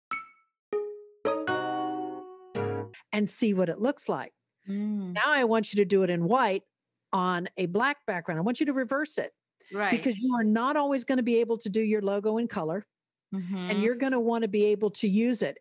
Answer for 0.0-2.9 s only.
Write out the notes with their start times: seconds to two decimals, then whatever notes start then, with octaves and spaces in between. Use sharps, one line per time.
0.11 E6 C#7
0.73 G#4
1.25 D#4 A4 C#5 D#6
1.47 C3 D#4 F#4 F#6
2.55 G#2 C#3 A#3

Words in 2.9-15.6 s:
and see what it looks like. Mm. Now I want you to do it in white on a black background. I want you to reverse it. Right. Because you are not always going to be able to do your logo in color. Mm-hmm. And you're going to want to be able to use it.